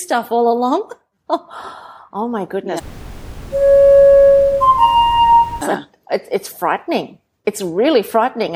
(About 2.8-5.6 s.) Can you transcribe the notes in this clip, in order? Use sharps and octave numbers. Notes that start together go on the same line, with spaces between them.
C#5
C6
A#5